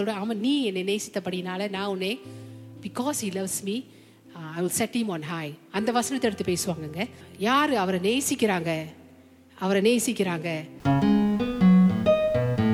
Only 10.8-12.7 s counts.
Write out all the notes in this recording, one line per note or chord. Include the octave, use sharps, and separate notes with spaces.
C#3
G#3
B3
F#3
A2
D#5
B2
A2